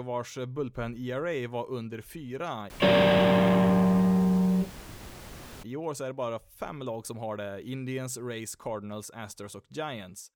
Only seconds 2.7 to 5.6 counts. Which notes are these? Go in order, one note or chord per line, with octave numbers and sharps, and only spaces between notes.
F#3 G4 A#4 C#5 D5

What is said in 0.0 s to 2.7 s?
vars bullpen ERA var under 4.